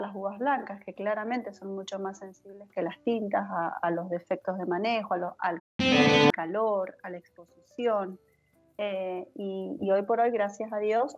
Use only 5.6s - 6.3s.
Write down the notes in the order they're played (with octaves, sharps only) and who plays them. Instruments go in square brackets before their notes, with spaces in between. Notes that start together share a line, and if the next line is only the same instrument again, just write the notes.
[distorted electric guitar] C4
[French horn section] D3 [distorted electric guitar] B3
[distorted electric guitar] B3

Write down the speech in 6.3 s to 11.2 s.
calor, a la exposición. Eh, y, hoy por hoy, gracias a Dios,